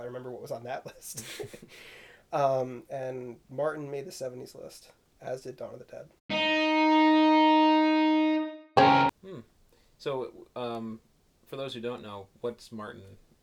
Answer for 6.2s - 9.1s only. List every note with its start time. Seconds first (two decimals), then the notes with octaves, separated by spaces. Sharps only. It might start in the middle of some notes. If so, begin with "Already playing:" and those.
6.30 D#4
8.77 C#2 C4 C#4 A#4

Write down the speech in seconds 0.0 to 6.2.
remember what was on that list. um, and Martin made the '70s list, as did Dawn of the Dead.